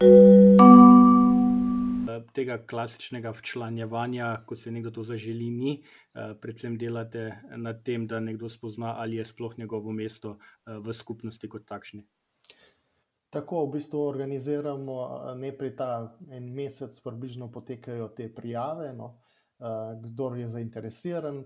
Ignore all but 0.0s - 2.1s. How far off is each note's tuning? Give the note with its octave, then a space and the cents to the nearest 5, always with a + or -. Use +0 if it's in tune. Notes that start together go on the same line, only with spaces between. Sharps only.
G3 +0 F#4 +0 B4 +0
B3 -5 F#5 +0 D6 -10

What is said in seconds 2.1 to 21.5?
tega klasičnega včlanjevanja, ko se nekdo to zaželi, ni, predvsem delate na tem, da nekdo spozna, ali je sploh njegovo mesto v skupnosti kot takšni. Tako v bistvu organiziramo, najprej ta en mesec, približno potekajo te prijave. No. Kdor je zainteresiran,